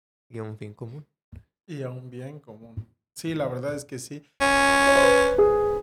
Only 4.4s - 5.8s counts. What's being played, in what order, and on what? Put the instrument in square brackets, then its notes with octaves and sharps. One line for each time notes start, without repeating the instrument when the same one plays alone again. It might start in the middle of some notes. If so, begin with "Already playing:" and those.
Already playing: [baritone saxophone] C#4
[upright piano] C#5
C5
B4
G#4